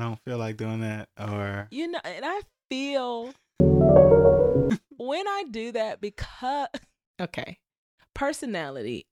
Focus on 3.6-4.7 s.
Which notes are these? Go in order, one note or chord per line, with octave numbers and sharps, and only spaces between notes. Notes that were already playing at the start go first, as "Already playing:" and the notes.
Already playing: E2 D3 F#3 C#5
E5
D5
C#5
A#4
C#5
B4
C#3